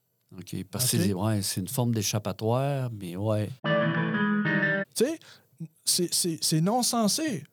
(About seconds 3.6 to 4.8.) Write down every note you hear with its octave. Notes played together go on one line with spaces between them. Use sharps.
D#3 E3 A3 E4 D5
D#2 B2 E3
E3 A3 B4
G#3
D#3 E3 G3 D#4
G3